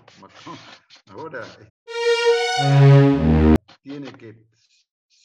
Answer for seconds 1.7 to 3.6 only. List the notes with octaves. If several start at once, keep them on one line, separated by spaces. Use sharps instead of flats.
A#4
F#5
C#3
D#2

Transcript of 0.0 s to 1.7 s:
Macron ahora